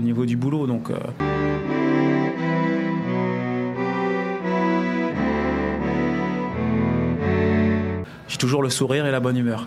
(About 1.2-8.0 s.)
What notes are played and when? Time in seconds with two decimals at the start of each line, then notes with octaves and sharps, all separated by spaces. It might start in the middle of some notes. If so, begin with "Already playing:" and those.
Already playing: D2 D3 G3 D4 G4
1.66 D3 F#3 C4 E4 G4
2.35 E3 G3 C4 E4 B4
3.05 B2 F#3 B3
3.74 F#3 C4 G4 B4
4.43 F#3 B3 E4 B4
5.12 D2 D3 G3 C4 E4
5.81 D3 F#3 B3 E4
6.50 E2 B2 A3
7.19 F#2 D3 F#3 A3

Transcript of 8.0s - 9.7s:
j'ai toujours le sourire et la bonne humeur.